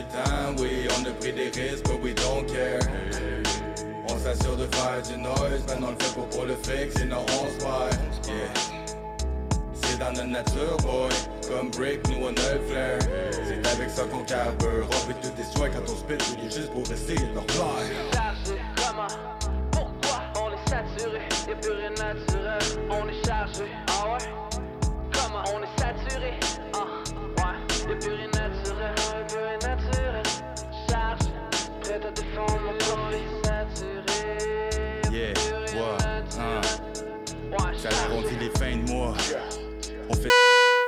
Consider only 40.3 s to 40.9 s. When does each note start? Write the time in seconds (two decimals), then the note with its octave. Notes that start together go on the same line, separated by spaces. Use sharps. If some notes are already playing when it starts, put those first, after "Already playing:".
Already playing: B4